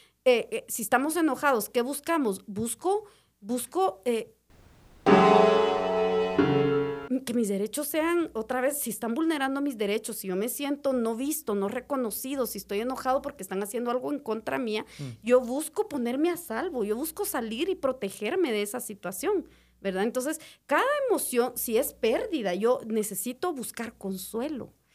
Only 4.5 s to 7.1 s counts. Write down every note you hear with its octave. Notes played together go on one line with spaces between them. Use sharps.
F#2 F#3 G#3 G4 A4
C#3